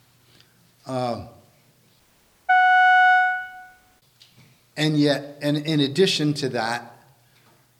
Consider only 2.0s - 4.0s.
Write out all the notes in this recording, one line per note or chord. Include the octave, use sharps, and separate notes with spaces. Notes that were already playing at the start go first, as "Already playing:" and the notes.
F#5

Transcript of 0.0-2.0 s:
Uh,